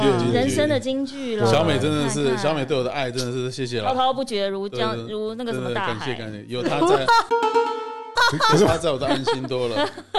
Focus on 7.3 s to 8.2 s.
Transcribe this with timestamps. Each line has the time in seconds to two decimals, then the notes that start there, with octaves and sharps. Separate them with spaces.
7.31 A#4
7.43 A4
7.54 A#4
7.66 A4